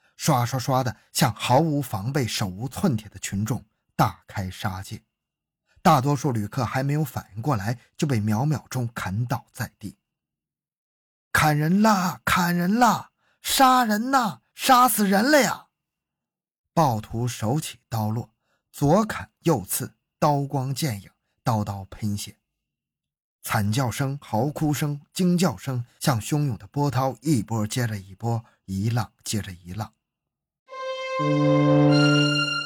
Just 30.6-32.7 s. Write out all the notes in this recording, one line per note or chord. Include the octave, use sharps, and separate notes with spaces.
C5
D3
F6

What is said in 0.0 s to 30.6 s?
刷刷刷的向毫无防备、手无寸铁的群众大开杀戒。大多数旅客还没有反应过来，就被秒秒钟砍倒在地。砍人啦！砍人啦！杀人呐！杀死人了呀！暴徒手起刀落，左砍右刺，刀光剑影，刀刀喷血，惨叫声、嚎哭声、惊叫声像汹涌的波涛，一波接着一波，一浪接着一浪。